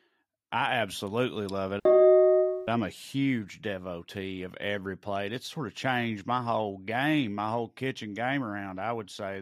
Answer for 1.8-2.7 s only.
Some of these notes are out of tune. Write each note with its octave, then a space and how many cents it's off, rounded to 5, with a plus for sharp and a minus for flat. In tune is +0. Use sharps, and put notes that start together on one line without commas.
F#4 +0 D#5 +0